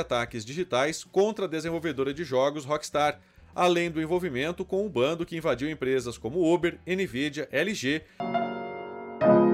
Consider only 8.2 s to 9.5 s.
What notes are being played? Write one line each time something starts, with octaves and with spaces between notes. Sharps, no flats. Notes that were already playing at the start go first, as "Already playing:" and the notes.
Already playing: C#3 F#3 A#3 F5
F5
C#3 F3 G#3 B3 D#5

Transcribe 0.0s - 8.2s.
ataques digitais contra a desenvolvedora de jogos Rockstar, além do envolvimento com o bando que invadiu empresas como Uber, Nvidia, LG